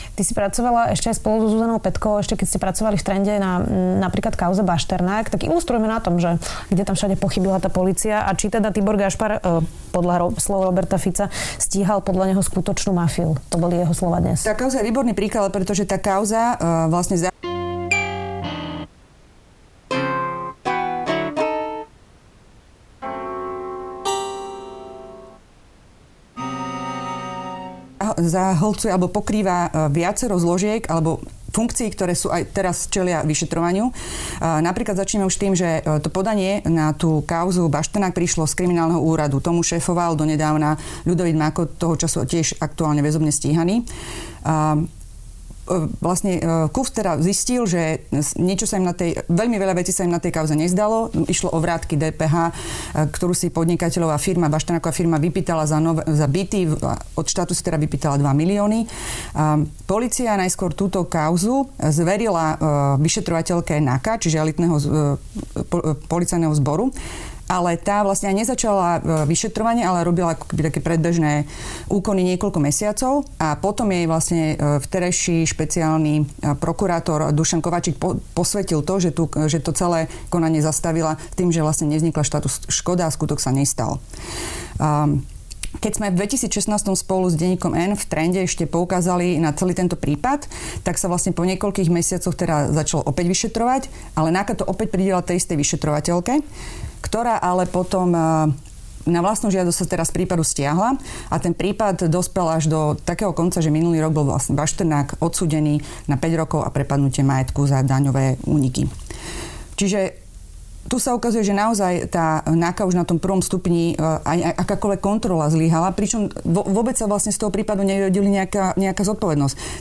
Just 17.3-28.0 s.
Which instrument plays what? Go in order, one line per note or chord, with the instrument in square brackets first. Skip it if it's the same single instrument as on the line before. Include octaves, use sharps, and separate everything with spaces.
[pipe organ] F#2 F#3 F5 [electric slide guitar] F4
[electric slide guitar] G4 G#5 [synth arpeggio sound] D7
[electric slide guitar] E2 D4 D#4
[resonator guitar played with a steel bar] C#3 F3 C4 C5
E3 B3 F#4 B4 G5
D3 F#3 E4 F#4
D#4 F4 A4
[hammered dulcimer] F#2 A3 C4
[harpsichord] G4 A#5 B5
[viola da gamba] C3 B3 C4 [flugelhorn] F#3 [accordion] A#5 [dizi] D#6